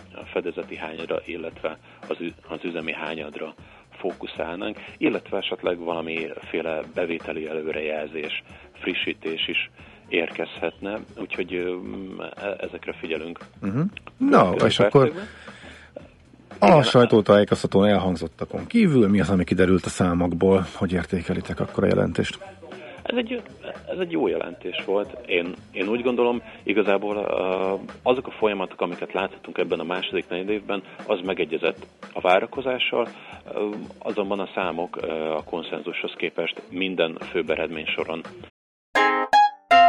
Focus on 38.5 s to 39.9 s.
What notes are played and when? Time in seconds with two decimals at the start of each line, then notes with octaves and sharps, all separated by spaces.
38.95 C4 D#4 G#4 G#5
39.33 G#5
39.71 C4 F5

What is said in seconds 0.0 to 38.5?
a fedezeti hányadra, illetve az, az üzemi hányadra fókuszálnánk, illetve esetleg valamiféle bevételi előrejelzés, frissítés is érkezhetne, úgyhogy e, ezekre figyelünk. Uh-huh. Na, és akkor a sajtótájékoztatón elhangzottakon kívül mi az, ami kiderült a számokból, hogy értékelitek akkor a jelentést? Ez egy, ez egy jó jelentés volt. Én, én úgy gondolom, igazából azok a folyamatok, amiket láthatunk ebben a második negyed évben, az megegyezett a várakozással, azonban a számok a konszenzushoz képest minden főbb eredmény soron